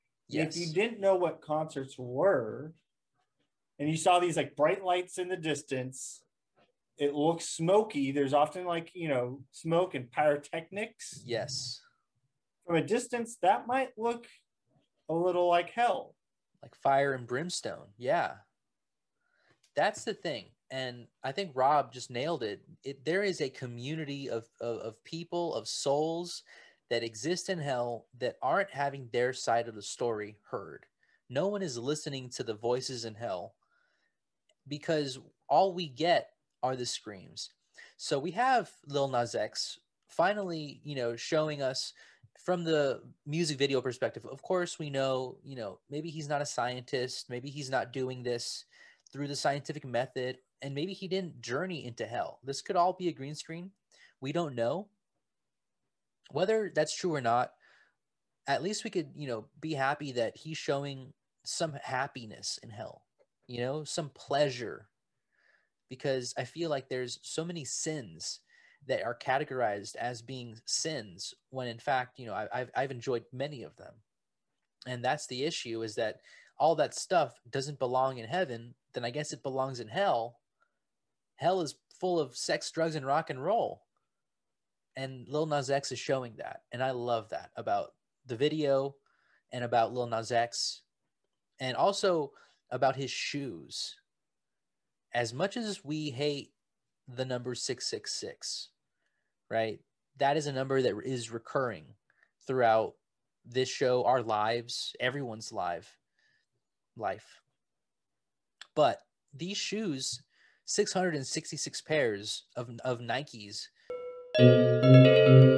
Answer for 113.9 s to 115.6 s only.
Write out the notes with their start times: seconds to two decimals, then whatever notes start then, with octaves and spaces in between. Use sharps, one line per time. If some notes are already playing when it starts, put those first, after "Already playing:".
Already playing: B4
114.35 D#5
114.39 B2 A4 C5
114.83 C3 B4 D#5
114.94 B4 D#5
115.05 A4 C5
115.16 A4 C5
115.26 C3 B4
115.42 C5